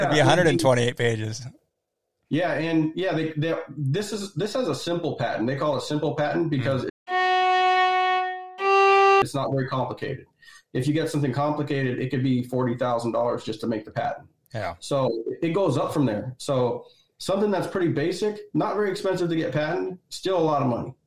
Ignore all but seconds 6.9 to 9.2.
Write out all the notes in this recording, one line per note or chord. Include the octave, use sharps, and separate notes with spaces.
F#4
G4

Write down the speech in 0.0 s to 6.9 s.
It'd be 128 pages. Yeah, and yeah, they, they, this is this has a simple patent. They call it a simple patent because mm-hmm.